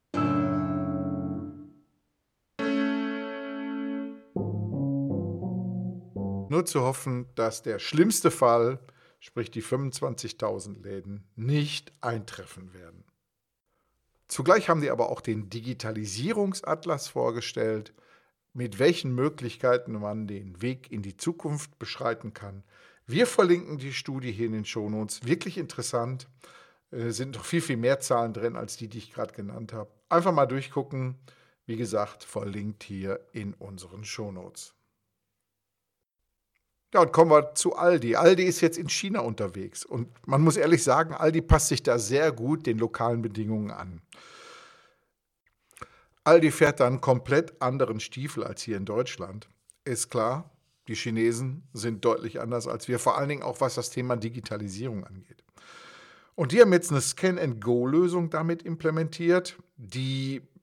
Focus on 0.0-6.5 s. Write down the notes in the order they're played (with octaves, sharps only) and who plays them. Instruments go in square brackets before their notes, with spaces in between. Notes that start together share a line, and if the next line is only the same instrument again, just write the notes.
[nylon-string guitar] F#2 A2 C#3 [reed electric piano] D4 E6
[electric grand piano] A3 C#4
[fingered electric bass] G#2 F3
C#3 C4 C#4
G2 E3 F3 C4
A#2 F3 F#3
G2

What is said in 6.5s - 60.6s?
nur zu hoffen, dass der schlimmste Fall, sprich die 25.000 Läden, nicht eintreffen werden. Zugleich haben die aber auch den Digitalisierungsatlas vorgestellt, mit welchen Möglichkeiten man den Weg in die Zukunft beschreiten kann, wir verlinken die Studie hier in den Shownotes. Wirklich interessant. Äh, sind noch viel, viel mehr Zahlen drin als die, die ich gerade genannt habe. Einfach mal durchgucken. Wie gesagt, verlinkt hier in unseren Shownotes. Ja, und kommen wir zu Aldi. Aldi ist jetzt in China unterwegs. Und man muss ehrlich sagen, Aldi passt sich da sehr gut den lokalen Bedingungen an. Aldi fährt dann komplett anderen Stiefel als hier in Deutschland. Ist klar, die Chinesen sind deutlich anders als wir, vor allen Dingen auch was das Thema Digitalisierung angeht. Und die haben jetzt eine Scan-and-Go-Lösung damit implementiert. Die